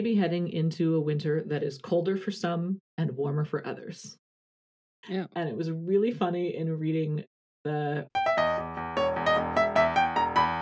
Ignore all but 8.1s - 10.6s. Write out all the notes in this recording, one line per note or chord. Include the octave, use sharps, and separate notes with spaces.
G5
E5
E2 D#5
E2
E2
E1 C#5
E2
D#5
E1
E1 E5
E2 E5
E2 G5
E1 A#5
E2 B5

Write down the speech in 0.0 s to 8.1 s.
be heading into a winter that is colder for some and warmer for others. Yeah. And it was really funny in reading the